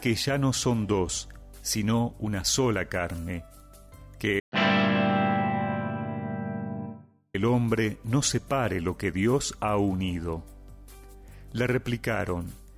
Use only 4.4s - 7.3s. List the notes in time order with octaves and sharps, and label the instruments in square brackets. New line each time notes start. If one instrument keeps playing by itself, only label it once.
[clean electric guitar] D2 G2 A#2 G3 C4 E4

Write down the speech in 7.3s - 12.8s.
el hombre no separe lo que Dios ha unido. Le replicaron,